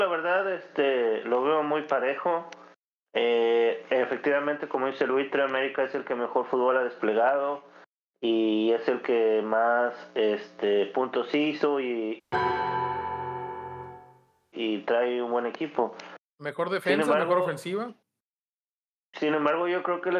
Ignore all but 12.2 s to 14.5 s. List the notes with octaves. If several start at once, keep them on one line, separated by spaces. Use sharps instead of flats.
F1 F#4 A4 B5 G6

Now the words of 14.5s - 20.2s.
y trae un buen equipo. Mejor defensa, embargo- mejor ofensiva. Sin embargo, yo creo que la